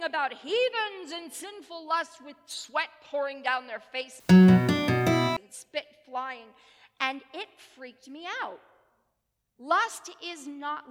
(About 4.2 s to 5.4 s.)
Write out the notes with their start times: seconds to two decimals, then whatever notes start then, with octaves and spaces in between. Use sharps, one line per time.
4.29 F#3
4.48 B2
4.69 D4
4.88 B2
5.07 E4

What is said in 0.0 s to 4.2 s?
about heathens and sinful lust with sweat pouring down their face